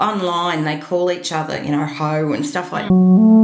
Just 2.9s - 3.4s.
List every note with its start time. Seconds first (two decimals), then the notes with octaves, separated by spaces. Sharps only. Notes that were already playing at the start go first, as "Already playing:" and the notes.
Already playing: F#3
3.17 A3